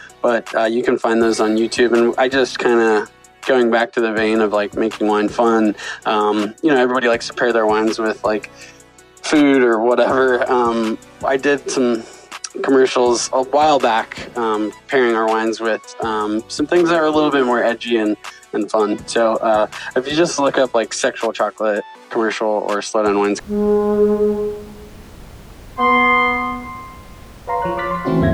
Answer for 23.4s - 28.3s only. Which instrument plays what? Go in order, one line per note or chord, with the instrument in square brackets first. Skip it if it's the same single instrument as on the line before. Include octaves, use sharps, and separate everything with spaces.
[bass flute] G#3
[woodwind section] B3 C6
[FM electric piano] B4 C#5 F5 A#5 C6
F3 C#5 F#6
C6 D6 F6 F#6 A6 B6
C6
E3 A3 C4 C#4 E4 F#4
D2 G2 A#3 E5 G#6 A#6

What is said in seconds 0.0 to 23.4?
but uh, you can find those on YouTube. And I just kind of going back to the vein of like making wine fun. Um, you know, everybody likes to pair their wines with like food or whatever. Um, I did some commercials a while back um, pairing our wines with um, some things that are a little bit more edgy and, and fun. So uh, if you just look up like sexual chocolate commercial or SLO Down Wines